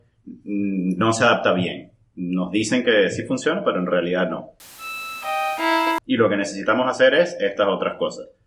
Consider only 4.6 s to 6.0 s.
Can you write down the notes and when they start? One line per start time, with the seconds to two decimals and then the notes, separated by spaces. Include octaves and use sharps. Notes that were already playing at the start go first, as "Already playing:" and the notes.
4.81 E6
5.23 D#5 G5
5.59 E4 F5 A#5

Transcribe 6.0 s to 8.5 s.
Y lo que necesitamos hacer es estas otras cosas.